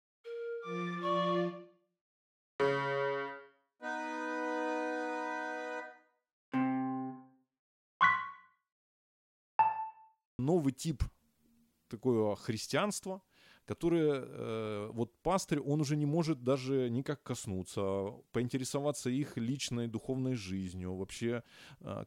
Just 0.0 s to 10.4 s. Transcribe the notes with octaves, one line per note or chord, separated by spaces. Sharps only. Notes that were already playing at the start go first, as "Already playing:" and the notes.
A#4
F3 D6 A6
F3 F4 D5 C#6
C#3
B3 D#4 B4
C3
C6 C#6 F#6 B6
A5